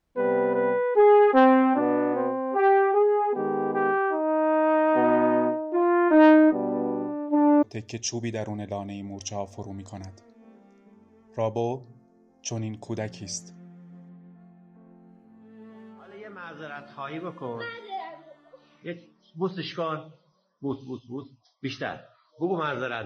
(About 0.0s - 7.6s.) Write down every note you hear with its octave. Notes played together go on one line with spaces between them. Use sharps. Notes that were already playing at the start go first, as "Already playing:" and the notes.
C3 G3 B3 B4
B4
G#4
C4
B2 B3 D4
C4
G4
G#4
D#3 G#3 B3 G4
G4
D#4
B2 B3
F4
D#4
B2 G3 B3 D4
D4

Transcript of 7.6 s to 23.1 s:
تکه چوبی درون لانه مورچه ها فرو می کند رابو چون این کودکی است. حالا یه معذرت خواهی بکن یه بوسش کن بوس بوس بوس. بیشتر. بگو معذرت